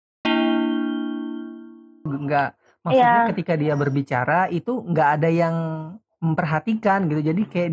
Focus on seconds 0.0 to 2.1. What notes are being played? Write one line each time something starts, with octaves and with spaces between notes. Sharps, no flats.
A#3 D4 E4 G7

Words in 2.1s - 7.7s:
enggak maksudnya Iya. ketika dia berbicara itu nggak ada yang memperhatikan gitu jadi kayak